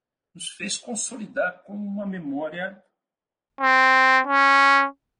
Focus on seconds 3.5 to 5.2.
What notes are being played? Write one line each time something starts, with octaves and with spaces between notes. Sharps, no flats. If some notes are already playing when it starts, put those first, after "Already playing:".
C4
C#4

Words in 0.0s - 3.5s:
nos fez consolidar com uma memória